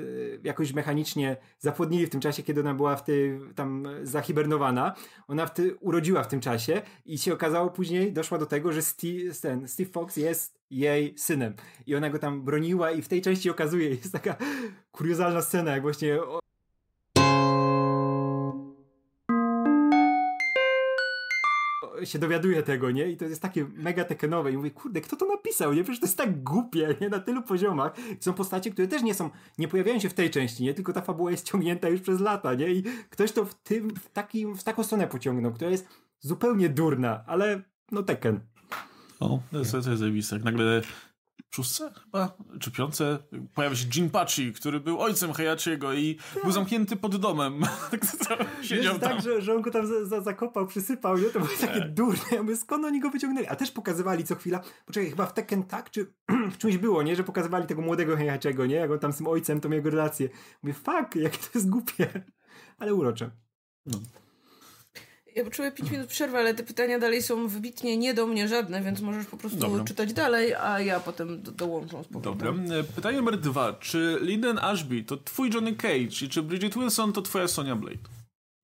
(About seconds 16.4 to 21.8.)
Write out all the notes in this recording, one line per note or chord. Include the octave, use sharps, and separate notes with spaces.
C#3 C5
A#3
D4
F#5
C7
C5
F#6
C7
D6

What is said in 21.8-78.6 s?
się dowiaduje tego, nie? I to jest takie mega tekenowe i mówię, kurde, kto to napisał, nie? Przecież to jest tak głupie, nie? Na tylu poziomach. Są postacie, które też nie są, nie pojawiają się w tej części, nie? Tylko ta fabuła jest ciągnięta już przez lata, nie? I ktoś to w tym, w takim, w taką stronę pociągnął, która jest zupełnie durna, ale no Tekken. O, to jest, zajebiste. Nagle szóstce chyba, czy piątce, pojawia się Jinpachi, który był ojcem Hayachiego i tak. był zamknięty pod domem. Tak siedział tak, tam. tak, że, że on go tam za, za, zakopał, przysypał, nie? To było takie tak. durne. Ja mówię, skąd oni go wyciągnęli? A też pokazywali co chwila, poczekaj, chyba w Tekken tak, czy w czymś było, nie? Że pokazywali tego młodego Hayachiego, nie? Jak on tam z tym ojcem, to jego relację. Mówię, fuck, jak to jest głupie. Ale urocze. No. Ja poczułem 5 minut przerwy, ale te pytania dalej są wybitnie nie do mnie żadne, więc możesz po prostu Dobra. czytać dalej, a ja potem do, dołączę z Dobra. E, pytanie numer dwa. Czy Lyndon Ashby to twój Johnny Cage i czy Bridget Wilson to twoja Sonia Blade?